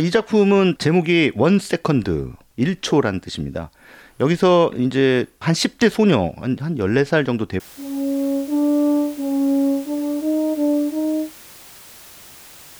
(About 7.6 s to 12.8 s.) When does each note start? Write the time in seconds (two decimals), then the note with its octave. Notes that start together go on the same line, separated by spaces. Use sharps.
7.79 C#4
8.49 D4
9.18 C#4
9.87 D4
10.21 D#4
10.56 D4
10.91 D#4